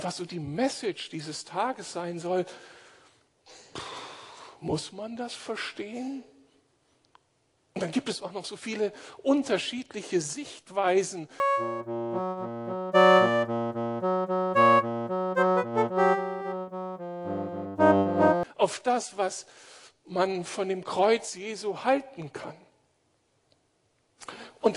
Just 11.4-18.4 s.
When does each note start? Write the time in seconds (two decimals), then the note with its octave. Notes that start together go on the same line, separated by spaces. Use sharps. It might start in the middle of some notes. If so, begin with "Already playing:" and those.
Already playing: C#5
11.59 A#2
11.85 A#2
12.13 F#3
12.40 A#2
12.67 F#3
12.94 F#3 D5
13.20 A#2
13.48 A#2
13.74 A#2
14.02 F#3
14.28 F#3
14.55 A#2 C#5
14.82 A#2
15.09 F#3
15.36 F#3 C5
15.56 B4
15.62 A#2
15.76 A4
15.90 F#3
15.97 G4
16.17 F#3
16.44 F#3
16.71 F#3
16.98 F3
17.25 G2
17.51 G2
17.78 G2 D#4
18.05 F3
18.19 D#4